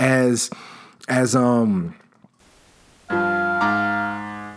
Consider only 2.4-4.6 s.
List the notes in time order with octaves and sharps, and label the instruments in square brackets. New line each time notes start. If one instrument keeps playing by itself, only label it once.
[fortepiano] G2 F3 [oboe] F5
[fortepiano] G#2 A#5 D6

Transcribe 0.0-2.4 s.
as as um